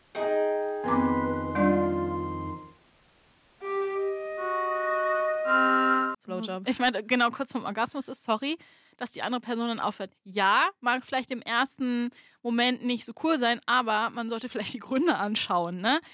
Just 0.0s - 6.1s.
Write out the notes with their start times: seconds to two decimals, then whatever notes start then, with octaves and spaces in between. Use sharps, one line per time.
0.15 D#4 G#4 G5
0.84 F2 D#3 B3 C4 B4 C6 D6
1.55 G3 D4 F4 D5
3.62 G4
4.00 D#5
4.38 F#4
5.46 C4 G4 F6